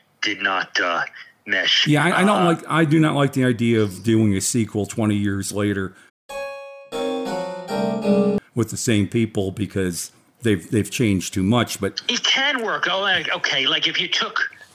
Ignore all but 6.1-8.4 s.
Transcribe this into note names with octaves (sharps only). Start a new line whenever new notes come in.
C#5 G#5
D#3 C4 F4 C#5
F3 F#3 F#4 F#5
C2 D3 A3 A#4 G5
C2 F2 D3 G3 G#3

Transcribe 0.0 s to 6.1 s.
did not uh, mesh. Yeah, I, I don't uh, like. I do not like the idea of doing a sequel twenty years later